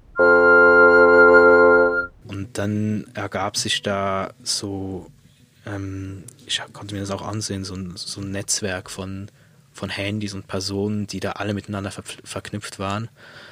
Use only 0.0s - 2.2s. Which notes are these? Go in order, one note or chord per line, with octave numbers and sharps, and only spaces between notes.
F2 C6 F6